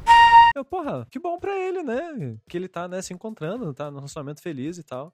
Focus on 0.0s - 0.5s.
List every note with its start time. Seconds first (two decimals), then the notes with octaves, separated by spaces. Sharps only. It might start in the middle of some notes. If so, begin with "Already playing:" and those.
0.08 A#5